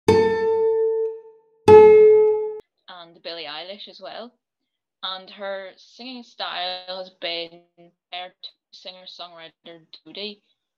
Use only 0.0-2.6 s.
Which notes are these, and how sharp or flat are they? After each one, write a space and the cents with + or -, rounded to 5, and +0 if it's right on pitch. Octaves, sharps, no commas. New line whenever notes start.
A4 +25
A4 -40